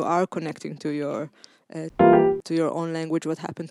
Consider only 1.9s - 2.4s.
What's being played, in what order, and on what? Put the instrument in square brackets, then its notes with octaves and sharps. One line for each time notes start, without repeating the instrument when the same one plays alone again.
[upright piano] E3 G3 A#3 F4
G4